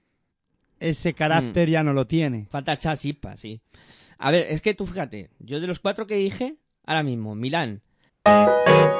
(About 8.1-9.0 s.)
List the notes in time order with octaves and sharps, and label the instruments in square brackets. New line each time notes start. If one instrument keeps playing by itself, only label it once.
[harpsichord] G#2 [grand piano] D#5 G#5
[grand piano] B4
[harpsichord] D#3 F#3 B3 G#4 [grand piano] C#5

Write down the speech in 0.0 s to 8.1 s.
ese carácter ya no lo tiene. Falta echar chispa, sí. A ver, es que tú fíjate, yo de los cuatro que dije, ahora mismo, Milán,